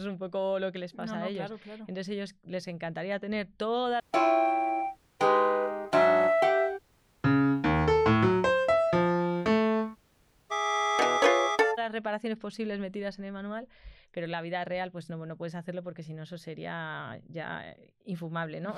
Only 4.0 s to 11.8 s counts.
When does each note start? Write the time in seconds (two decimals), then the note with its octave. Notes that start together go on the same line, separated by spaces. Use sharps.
4.14 E4 F4 C#5 G5
5.21 G#3 D#4 G4 B4
5.93 G#2 F#3 D4 E5
6.42 G4 F#5
7.24 C#3
7.64 D#2
7.88 A4
8.06 A2
8.22 F#3
8.44 C5
8.68 E5
8.93 F3
9.46 A3
10.51 G#4 E5 D6
10.99 B2 E3
11.22 F4 B4 C#5
11.59 A4 D5 F5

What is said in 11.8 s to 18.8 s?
las reparaciones posibles metidas en el manual, pero en la vida real, pues no, no puedes hacerlo porque si no, eso sería ya infumable, ¿no?